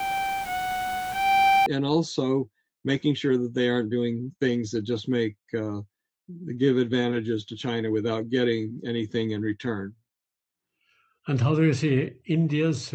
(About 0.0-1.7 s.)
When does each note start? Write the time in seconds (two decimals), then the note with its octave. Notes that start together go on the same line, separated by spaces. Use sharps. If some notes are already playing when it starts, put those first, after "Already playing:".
Already playing: G5
0.47 F#5
1.14 G5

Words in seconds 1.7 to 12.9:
and also making sure that they aren't doing things that just make uh, give advantages to China without getting anything in return. And how do you see India's